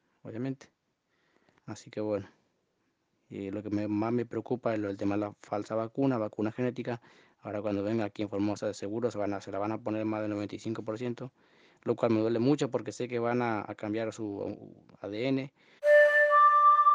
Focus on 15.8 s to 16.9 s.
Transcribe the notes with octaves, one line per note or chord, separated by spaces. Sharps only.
D5
D6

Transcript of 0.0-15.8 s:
obviamente. Así que bueno, lo que más me preocupa es el tema de la falsa vacuna, vacuna genética. Ahora cuando venga aquí en Formosa de seguro se, van a, se la van a poner más del 95% lo cual me duele mucho porque sé que van a, cambiar su ADN.